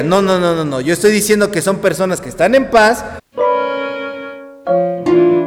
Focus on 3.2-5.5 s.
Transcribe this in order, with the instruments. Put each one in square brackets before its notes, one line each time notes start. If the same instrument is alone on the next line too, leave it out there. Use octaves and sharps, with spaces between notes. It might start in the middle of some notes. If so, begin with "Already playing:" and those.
[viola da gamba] C#4 A#4 [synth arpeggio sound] B4 D5 B5
[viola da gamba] F3 [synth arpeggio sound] C#5 F5
[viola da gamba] E3 D4 [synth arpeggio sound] E4 [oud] F4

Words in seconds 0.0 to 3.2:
No, no, no, no, no, yo estoy diciendo que son personas que están en paz